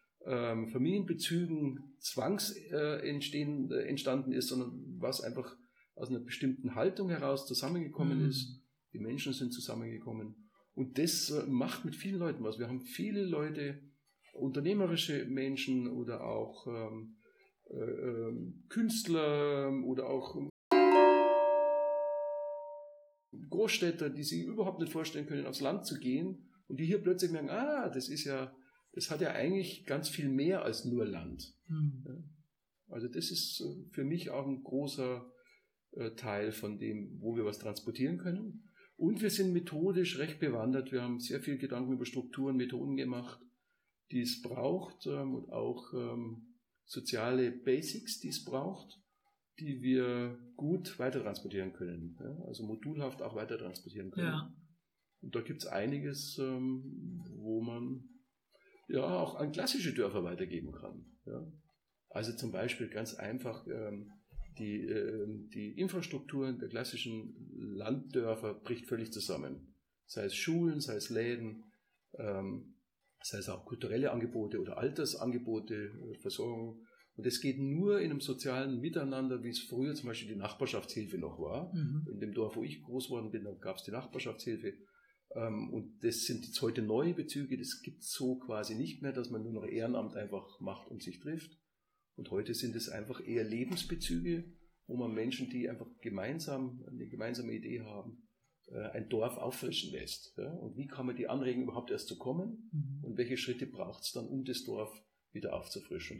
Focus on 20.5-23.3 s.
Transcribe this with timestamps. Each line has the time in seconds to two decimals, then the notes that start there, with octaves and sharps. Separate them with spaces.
20.71 D4 F4 F#4 F5 B5
20.92 D5 A#5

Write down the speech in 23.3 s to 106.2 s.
Großstädter, die sich überhaupt nicht vorstellen können, aufs Land zu gehen und die hier plötzlich merken, ah, das ist ja, das hat ja eigentlich ganz viel mehr als nur Land. Mhm. Also das ist äh, für mich auch ein großer Teil von dem, wo wir was transportieren können. Und wir sind methodisch recht bewandert. Wir haben sehr viel Gedanken über Strukturen, Methoden gemacht, die es braucht ähm, und auch ähm, soziale Basics, die es braucht, die wir gut weitertransportieren können. Ja? Also modulhaft auch weitertransportieren können. Ja. Und da gibt es einiges, ähm, wo man ja auch an klassische Dörfer weitergeben kann. Also zum Beispiel ganz einfach die, äh, die Infrastruktur der klassischen Landdörfer bricht völlig zusammen. Sei es Schulen, sei es Läden, ähm, sei es auch kulturelle Angebote oder Altersangebote, äh, Versorgung. Und es geht nur in einem sozialen Miteinander, wie es früher zum Beispiel die Nachbarschaftshilfe noch war. Mhm. In dem Dorf, wo ich groß geworden bin, da gab es die Nachbarschaftshilfe. Ähm, und das sind jetzt heute neue Bezüge, das gibt es so quasi nicht mehr, dass man nur noch Ehrenamt einfach macht und sich trifft. Und heute sind es einfach eher Lebensbezüge, wo man Menschen, die einfach gemeinsam eine gemeinsame Idee haben, äh, ein Dorf auffrischen lässt. Und wie kann man die anregen, überhaupt erst zu kommen? Mhm. Und welche Schritte braucht es dann, um das Dorf wieder aufzufrischen.